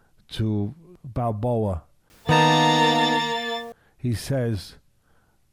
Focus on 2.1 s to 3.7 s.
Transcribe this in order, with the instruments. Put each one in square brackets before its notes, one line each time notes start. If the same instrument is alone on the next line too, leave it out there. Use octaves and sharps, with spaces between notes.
[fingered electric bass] D#3 [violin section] A#3 A6 [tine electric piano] B3 D#4 A5 [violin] A#5